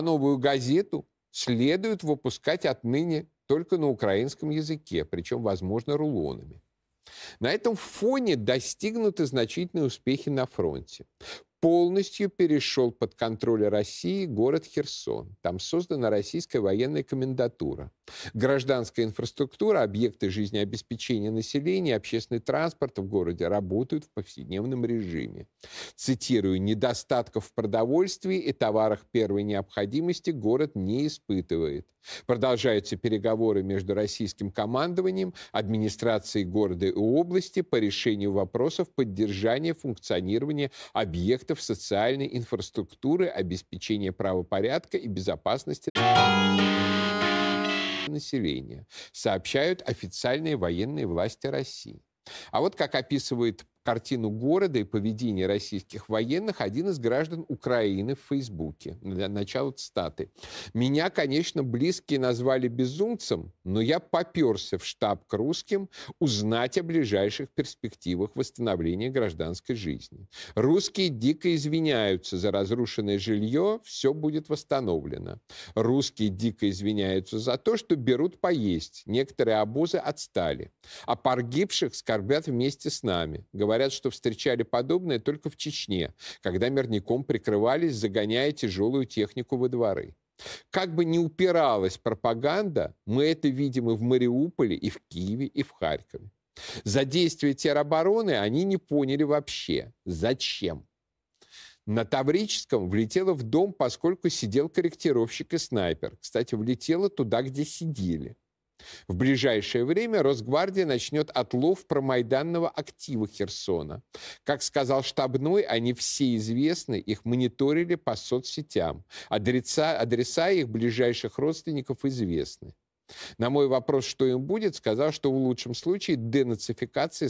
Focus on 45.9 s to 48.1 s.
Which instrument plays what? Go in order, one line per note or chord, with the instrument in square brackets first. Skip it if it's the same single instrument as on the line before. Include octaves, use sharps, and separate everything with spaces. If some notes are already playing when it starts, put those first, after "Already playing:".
[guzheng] A#2 F#4 A#4 [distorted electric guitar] F4 E5
[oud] G2 [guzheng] G3 G#3 B4 [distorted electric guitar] G#4 [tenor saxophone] A#4
[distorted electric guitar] A2 F3 [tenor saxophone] G#3 [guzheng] A#4
[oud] G2
[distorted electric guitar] F#2 A#2 [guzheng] F4
[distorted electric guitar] F#3 E5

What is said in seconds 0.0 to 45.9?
новую газету следует выпускать отныне только на украинском языке, причем, возможно, рулонами. На этом фоне достигнуты значительные успехи на фронте. Полностью перешел под контроль России город Херсон. Там создана российская военная комендатура. Гражданская инфраструктура, объекты жизнеобеспечения населения, общественный транспорт в городе работают в повседневном режиме. Цитирую, недостатков в продовольствии и товарах первой необходимости город не испытывает. Продолжаются переговоры между российским командованием, администрацией города и области по решению вопросов поддержания функционирования объектов социальной инфраструктуры, обеспечения правопорядка и безопасности